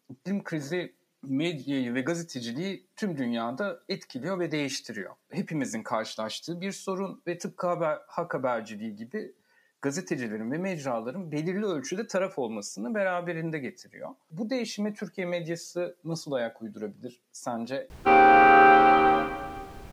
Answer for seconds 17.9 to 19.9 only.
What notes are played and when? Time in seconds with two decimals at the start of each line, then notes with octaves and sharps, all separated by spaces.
18.05 D#2 C#3 C4 G4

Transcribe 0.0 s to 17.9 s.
İklim krizi medyayı ve gazeteciliği tüm dünyada etkiliyor ve değiştiriyor. Hepimizin karşılaştığı bir sorun ve tıpkı haber, hak haberciliği gibi gazetecilerin ve mecraların belirli ölçüde taraf olmasını beraberinde getiriyor. Bu değişime Türkiye medyası nasıl ayak uydurabilir sence?